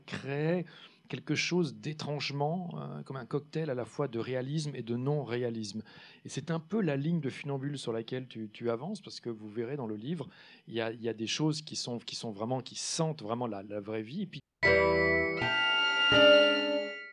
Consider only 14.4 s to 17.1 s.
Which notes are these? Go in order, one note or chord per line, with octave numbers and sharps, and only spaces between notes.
E2 E3 G3 E4 B6 C#7
G4 A5 F6
G#3 C#4 D4 D5